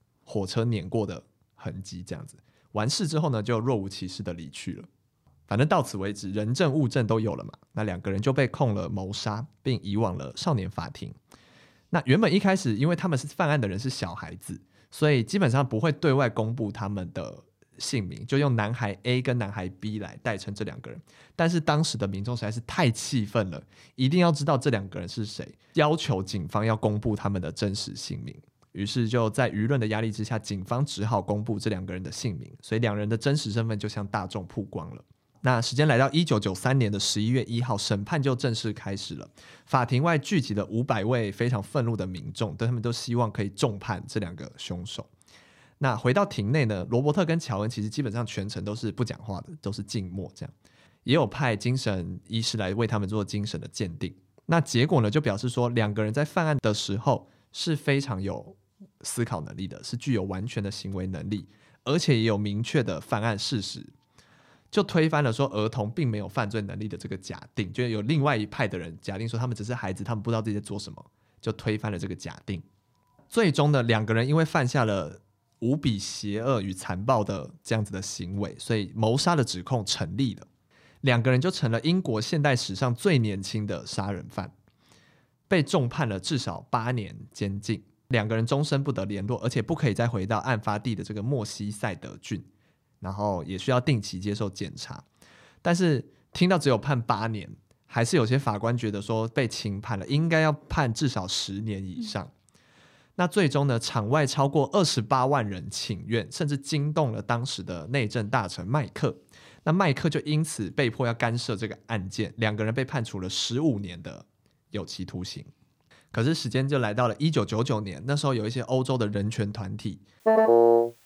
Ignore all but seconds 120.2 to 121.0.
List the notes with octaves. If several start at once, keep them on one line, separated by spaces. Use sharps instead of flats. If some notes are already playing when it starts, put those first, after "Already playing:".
A3
A3
A#2